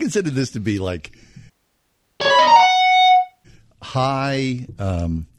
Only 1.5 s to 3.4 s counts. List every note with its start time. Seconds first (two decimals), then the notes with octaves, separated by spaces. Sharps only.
2.21 C#5
2.30 B5
2.39 D#5
2.47 A#5
2.56 F#5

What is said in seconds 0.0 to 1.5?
consider this to be like